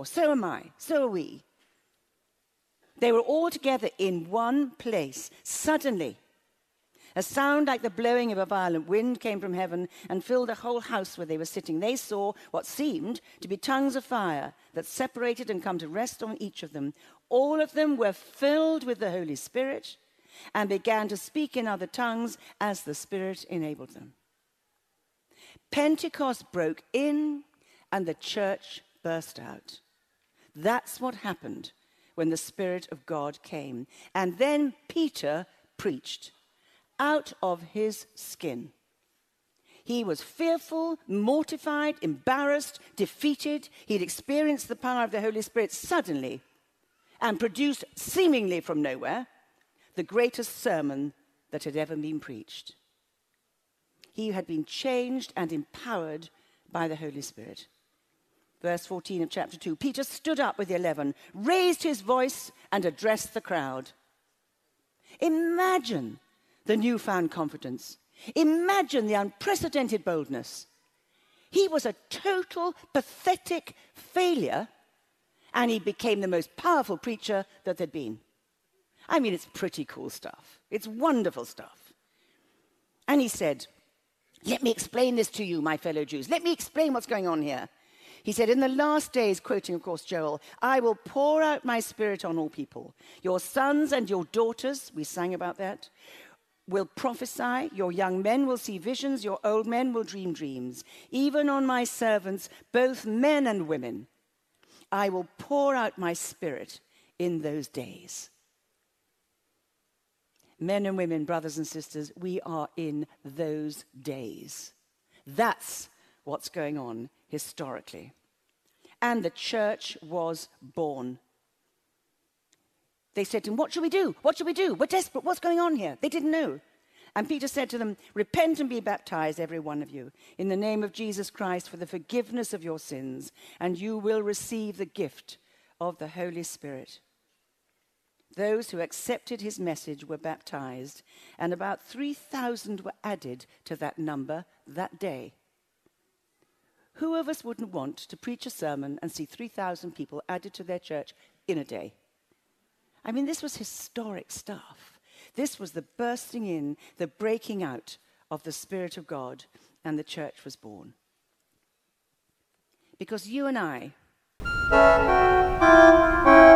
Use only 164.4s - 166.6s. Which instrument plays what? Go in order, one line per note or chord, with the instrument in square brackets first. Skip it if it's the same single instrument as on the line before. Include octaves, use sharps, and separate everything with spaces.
[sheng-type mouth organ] F6
C#4 A4 B4 E5 E6 F6
F#4 G5
E4 F4 G5 D6
F4
C#4 E4 C#5 G5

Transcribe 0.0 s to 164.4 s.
So am I. So are we. They were all together in one place. Suddenly, a sound like the blowing of a violent wind came from heaven and filled the whole house where they were sitting. They saw what seemed to be tongues of fire that separated and come to rest on each of them. All of them were filled with the Holy Spirit and began to speak in other tongues as the Spirit enabled them. Pentecost broke in and the church burst out. That's what happened when the Spirit of God came. And then Peter preached out of his skin. He was fearful, mortified, embarrassed, defeated. He'd experienced the power of the Holy Spirit suddenly and produced, seemingly from nowhere, the greatest sermon that had ever been preached. He had been changed and empowered by the Holy Spirit verse 14 of chapter 2, Peter stood up with the eleven, raised his voice, and addressed the crowd. Imagine the newfound confidence. Imagine the unprecedented boldness. He was a total, pathetic failure, and he became the most powerful preacher that there'd been. I mean, it's pretty cool stuff. It's wonderful stuff. And he said, Let me explain this to you, my fellow Jews. Let me explain what's going on here. He said, In the last days, quoting, of course, Joel, I will pour out my spirit on all people. Your sons and your daughters, we sang about that, will prophesy. Your young men will see visions. Your old men will dream dreams. Even on my servants, both men and women, I will pour out my spirit in those days. Men and women, brothers and sisters, we are in those days. That's what's going on historically. And the church was born. They said to him, What should we do? What should we do? We're desperate. What's going on here? They didn't know. And Peter said to them, Repent and be baptized, every one of you, in the name of Jesus Christ for the forgiveness of your sins, and you will receive the gift of the Holy Spirit. Those who accepted his message were baptized, and about 3,000 were added to that number that day. Who of us wouldn't want to preach a sermon and see 3,000 people added to their church in a day? I mean, this was historic stuff. This was the bursting in, the breaking out of the Spirit of God, and the church was born. Because you and I,